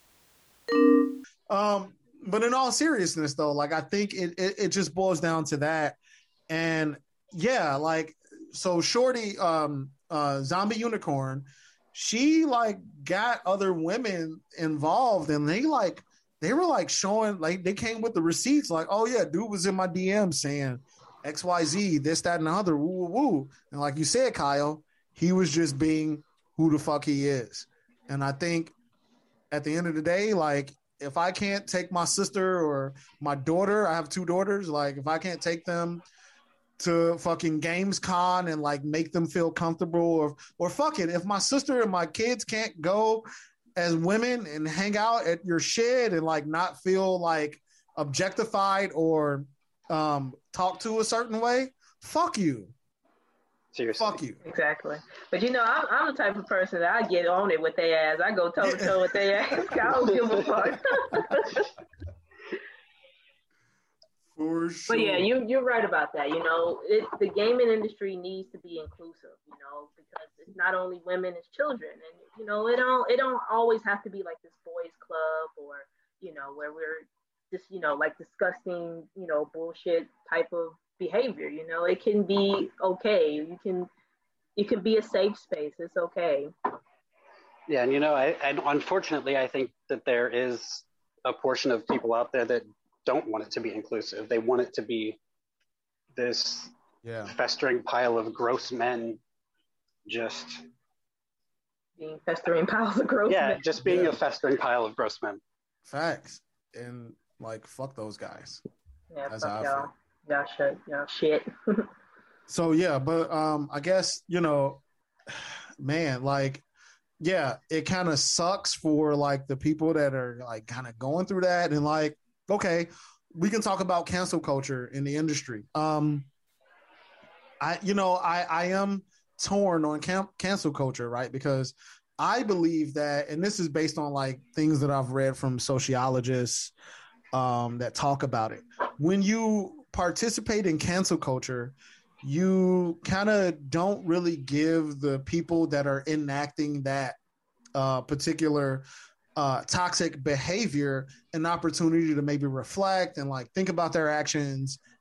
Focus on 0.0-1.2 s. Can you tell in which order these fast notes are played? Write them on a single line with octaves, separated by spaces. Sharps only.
A#4 D4 C4